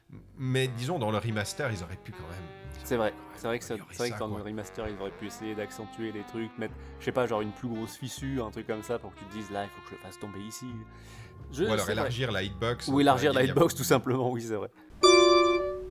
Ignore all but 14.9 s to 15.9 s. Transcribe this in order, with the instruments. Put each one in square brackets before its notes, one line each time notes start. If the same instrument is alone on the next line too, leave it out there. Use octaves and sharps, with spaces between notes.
[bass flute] F4 [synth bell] F#4 [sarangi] D5 [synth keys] D6 D7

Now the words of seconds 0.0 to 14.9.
Mais disons dans le remaster ils auraient pu quand même. C'est vrai, c'est vrai que, ça- ça, dans le remaster, ils auraient pu essayer d'accentuer les trucs, mettre, je sais pas, genre une plus grosse fissure, un truc comme ça, pour que tu te dises là, il faut que je le fasse tomber ici. Je, Ou alors vrai. élargir la hitbox. Ou élargir Enfin, la hitbox, tout simplement, oui, c'est vrai.